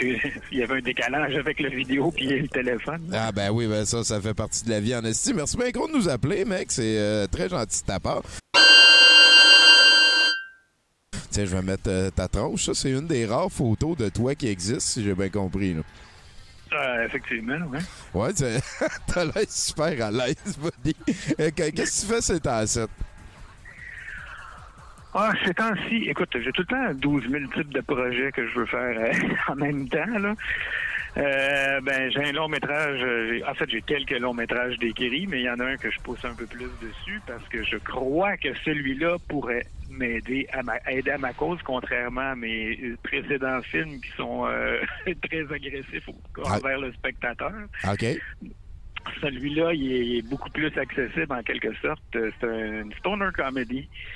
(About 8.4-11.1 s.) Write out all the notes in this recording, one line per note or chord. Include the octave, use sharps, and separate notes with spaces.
F6 G6